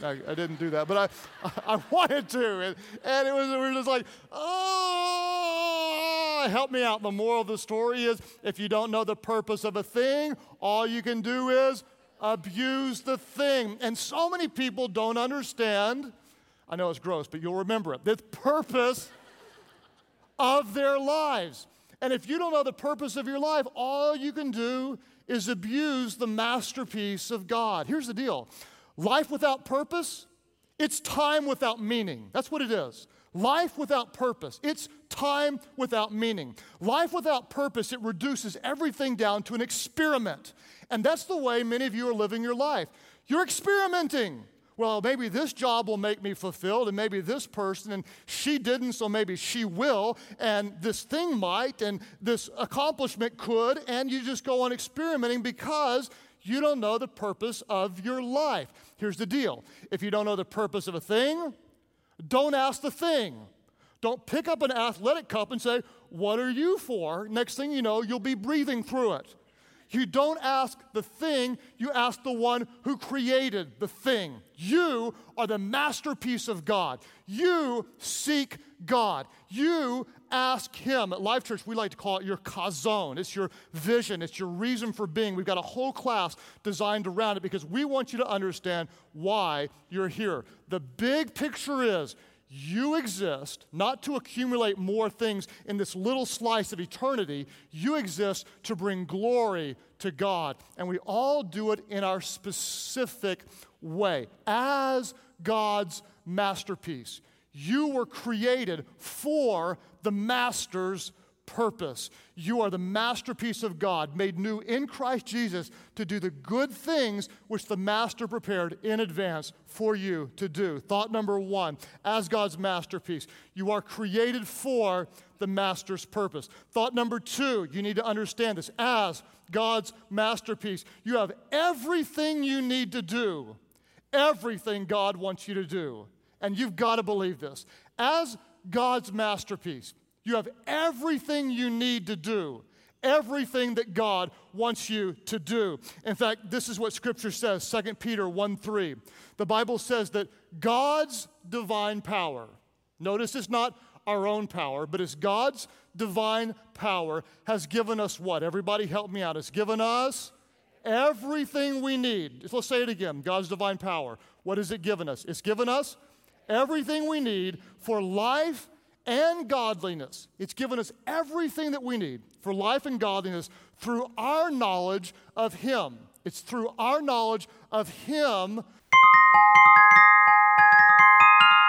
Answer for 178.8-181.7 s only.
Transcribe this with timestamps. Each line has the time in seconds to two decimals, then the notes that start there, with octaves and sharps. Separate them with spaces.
178.93 C6 C7
179.03 D#6
179.14 A#6
179.34 G#5
179.55 C6 C7
179.66 D#6
179.76 G#6
179.91 C7
179.96 D#6 A#6
180.27 G#5
180.58 G#5 G#6
180.72 G#6
180.79 A#6
180.89 D#6
180.99 C6 C7
181.20 A#5 D#6 D#7
181.40 F6 F7
181.51 D#6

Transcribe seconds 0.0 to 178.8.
I, I didn't do that, but I, I, wanted to. And, and, it was, we were just like, oh, help me out. The moral of the story is if you don't know the purpose of a thing, all you can do is abuse the thing. And so many people don't understand. I know it's gross, but you'll remember it. The purpose of their lives. And if you don't know the purpose of your life, all you can do is abuse the masterpiece of God. Here's the deal life without purpose, it's time without meaning. That's what it is. Life without purpose, it's time without meaning. Life without purpose, it reduces everything down to an experiment. And that's the way many of you are living your life. You're experimenting well, maybe this job will make me fulfilled, and maybe this person, and she didn't, so maybe she will, and this thing might, and this accomplishment could, and you just go on experimenting because you don't know the purpose of your life. Here's the deal if you don't know the purpose of a thing, don't ask the thing. Don't pick up an athletic cup and say, What are you for? Next thing you know, you'll be breathing through it. You don't ask the thing, you ask the one who created the thing. You are the masterpiece of God. You seek God. You ask Him. At Life Church, we like to call it your Chazown. It's your vision, it's your reason for being. We've got a whole class designed around it because we want you to understand why you're here. The big picture is you exist not to accumulate more things in this little slice of eternity. You exist to bring glory to God. And we all do it in our specific way as God's masterpiece. You were created for the Master's purpose. You are the masterpiece of God, made new in Christ Jesus to do the good things which the Master prepared in advance for you to do. Thought number one as God's masterpiece, you are created for the Master's purpose. Thought number two, you need to understand this as God's masterpiece, you have everything you need to do, everything God wants you to do. And you've got to believe this. As God's masterpiece, you have everything you need to do, everything that God wants you to do. In fact, this is what Scripture says 2 Peter 1 3. The Bible says that God's divine power, notice it's not our own power, but it's God's divine power has given us what? Everybody help me out. It's given us everything we need. Let's say it again God's divine power. What has it given us? It's given us everything we need for life and godliness. It's given us everything that we need for life and godliness through our knowledge of Him. It's through our knowledge of Him